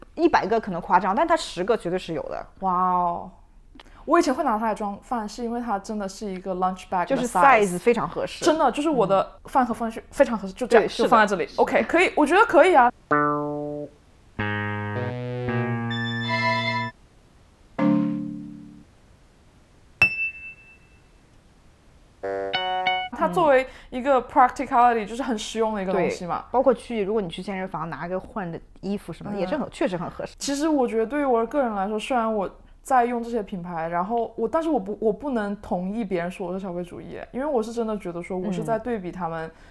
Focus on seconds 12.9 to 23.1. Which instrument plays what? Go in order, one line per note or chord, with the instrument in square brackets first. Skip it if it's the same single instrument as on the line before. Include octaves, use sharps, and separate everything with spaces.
[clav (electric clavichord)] D3
[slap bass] G#2
[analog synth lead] B2
[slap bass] A#2
[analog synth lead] A6
[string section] E5 B5 C7
[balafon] D3 F#3 A3 C4 D4 C6
[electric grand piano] E7
[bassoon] G2
[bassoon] F#3 [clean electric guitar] F#5
[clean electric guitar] F#5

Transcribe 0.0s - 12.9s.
一百个可能夸张，但它十个绝对是有的，哇哦，我以前会拿它来装饭，是因为它真的是一个 lunch bag，就是 size 非常合适。真的就是我的饭盒放进去非常合适，就这样就放在这里。OK，可以，我觉得可以啊。